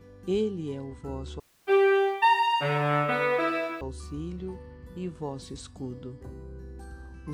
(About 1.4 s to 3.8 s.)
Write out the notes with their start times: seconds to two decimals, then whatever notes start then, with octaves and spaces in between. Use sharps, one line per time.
1.68 G4
2.22 A#5
2.61 D3
3.09 B3
3.38 E4